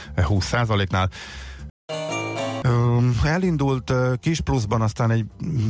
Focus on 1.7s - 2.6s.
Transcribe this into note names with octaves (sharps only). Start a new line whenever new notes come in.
D#3 D4
A1 A#4 A#5 D6
A2 C#3 C4 A5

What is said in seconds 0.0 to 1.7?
20%-nál.